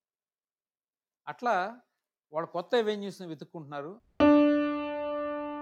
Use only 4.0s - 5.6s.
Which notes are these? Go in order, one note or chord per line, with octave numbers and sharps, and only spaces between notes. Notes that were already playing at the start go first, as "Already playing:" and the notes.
D4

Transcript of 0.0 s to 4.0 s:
అట్లా వాళ్ళు కొత్త ఎవెన్యూస్ని వెతుక్కుంటున్నారు.